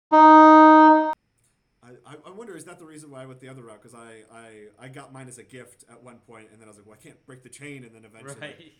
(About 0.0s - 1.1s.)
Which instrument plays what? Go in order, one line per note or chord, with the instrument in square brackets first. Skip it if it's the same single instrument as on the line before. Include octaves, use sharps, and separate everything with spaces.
[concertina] D#4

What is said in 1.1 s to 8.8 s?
I, I I wonder is that the reason why I went the other route because I, I I got mine as a gift at one point and then I was like well I can't break the chain and then eventually Right.